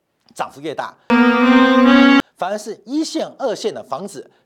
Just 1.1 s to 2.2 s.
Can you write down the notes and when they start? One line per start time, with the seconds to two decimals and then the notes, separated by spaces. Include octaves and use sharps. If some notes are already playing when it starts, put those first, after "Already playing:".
Already playing: A#3 B3
1.43 C4
1.85 C#4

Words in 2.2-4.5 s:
反而是一线、二线的房子